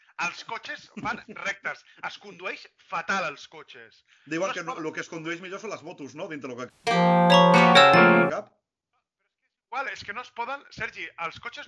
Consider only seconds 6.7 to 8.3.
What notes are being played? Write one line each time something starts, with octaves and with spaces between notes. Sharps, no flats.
F3 A#3 G4
C#5 A#5 B5 C#6
A#3 B3 F#4 G4 C#5 F#5
C#3 A#4 C5 C#5 G#5 A5 E6
F3 A3 A#3 A6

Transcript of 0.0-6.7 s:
Els cotxes van rectes. Es condueix fatal els cotxes. Diuen No que no, el que es condueix millor són les motos, no? Dintre el que